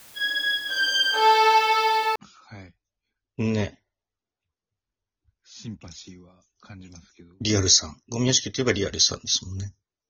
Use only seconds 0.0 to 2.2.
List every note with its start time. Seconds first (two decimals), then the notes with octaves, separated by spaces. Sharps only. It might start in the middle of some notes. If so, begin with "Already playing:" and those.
0.18 G#6
0.71 G6
1.16 A4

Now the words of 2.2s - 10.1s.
ね、シンパシーは感じますけど。リアルさん。ゴミ屋敷といえばリアルさんですもんね。